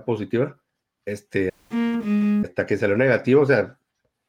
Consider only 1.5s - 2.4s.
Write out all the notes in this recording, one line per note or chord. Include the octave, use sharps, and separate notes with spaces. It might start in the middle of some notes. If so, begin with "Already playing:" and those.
A#3
G#3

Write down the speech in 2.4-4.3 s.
hasta que salió negativo, o sea,